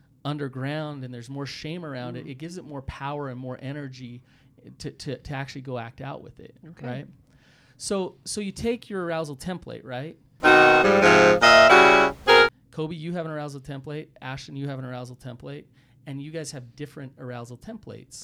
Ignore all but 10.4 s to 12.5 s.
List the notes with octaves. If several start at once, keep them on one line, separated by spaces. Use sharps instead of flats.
B2 D#3 C4 D#4 F#4
G#2 F3 G3
G#2 C3 F3
A#2 F4 D#5 E5
C#3 G3 E4 F#4
B2 C4 G#4 A#4